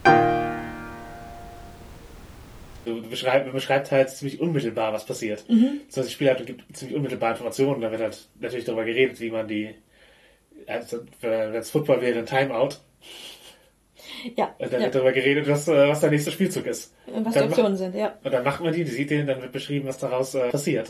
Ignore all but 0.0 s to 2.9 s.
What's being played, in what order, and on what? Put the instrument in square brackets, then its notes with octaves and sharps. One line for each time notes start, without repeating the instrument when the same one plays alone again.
[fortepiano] A#2 D#3 A#3 F4 G5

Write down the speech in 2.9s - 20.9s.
Du beschreibst, beschreibt halt ziemlich unmittelbar, was passiert. Mhm. Das heißt, die Spielleitung gibt ziemlich unmittelbar Informationen. Da wird halt natürlich darüber geredet, wie man die, also, wenn es Football wäre, ein Timeout. Ja. Und dann ja. wird darüber geredet, was, äh, was der nächste Spielzug ist. Und was die Optionen sind, ja. Und dann macht man die, die sieht den, dann wird beschrieben, was daraus äh, passiert.